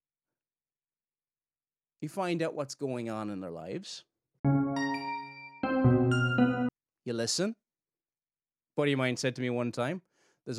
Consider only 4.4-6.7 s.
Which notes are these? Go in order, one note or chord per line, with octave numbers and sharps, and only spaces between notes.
C#3
A#5
D7
C4
B2
F6
B3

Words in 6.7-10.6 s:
You listen. buddy of mine said to me one time, there's